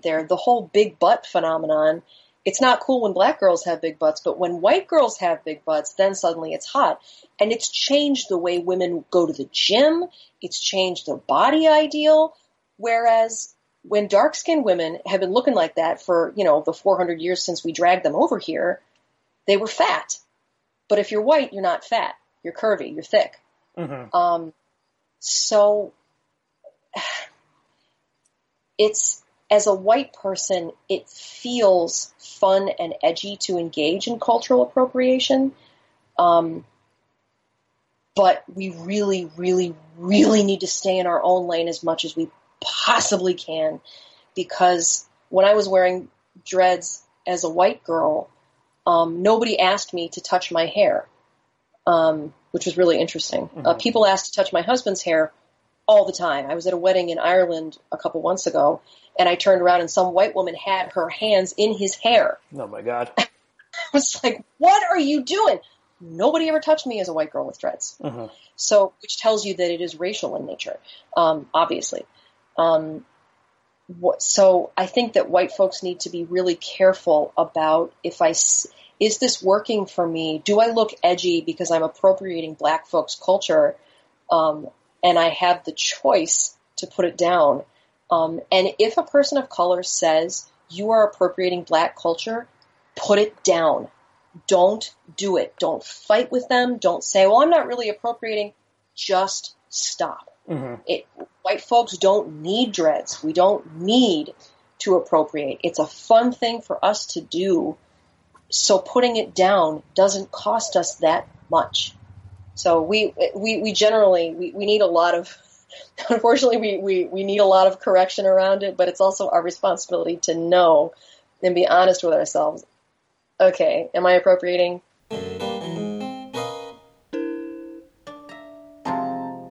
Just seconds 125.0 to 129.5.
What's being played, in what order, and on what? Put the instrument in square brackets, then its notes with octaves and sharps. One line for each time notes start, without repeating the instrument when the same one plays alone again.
[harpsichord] F#2 D3 A3
G3 A#3 D4 B4
E3 F#3
G#2
C4
C#4 A#4 B4 C#5 D#5 F5
[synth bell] D4 E4 A#4 C5
[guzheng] D4
E5 A#5
[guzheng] C3 F3 G#3 [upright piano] C4 A5 A#5